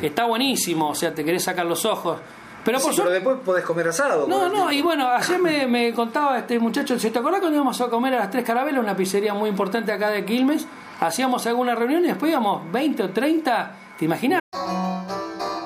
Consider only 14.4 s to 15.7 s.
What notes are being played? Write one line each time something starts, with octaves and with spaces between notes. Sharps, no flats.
C4 C#4 E4 F#4
F#3 F4 B4
G5
G3 E4 G4 A4
D#3 C4 D4 E4 F4 G4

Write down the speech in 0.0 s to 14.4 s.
está buenísimo. O sea, te querés sacar los ojos. Pero por Sí, pero suerte. después podés comer asado. No, no, y bueno, ayer me, me contaba este muchacho, ¿se te acordás cuando íbamos a comer a las Tres Carabelas, una pizzería muy importante acá de Quilmes? Hacíamos alguna reunión y después íbamos 20 o 30, ¿te imaginás?